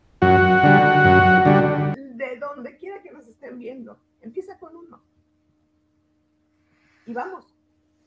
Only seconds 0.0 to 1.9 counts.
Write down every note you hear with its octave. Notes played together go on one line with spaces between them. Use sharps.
F#2 F#4
D3 G3
F#2
D3 G3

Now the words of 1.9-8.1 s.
de donde quiera que nos estén viendo. Empieza con uno. Y vamos.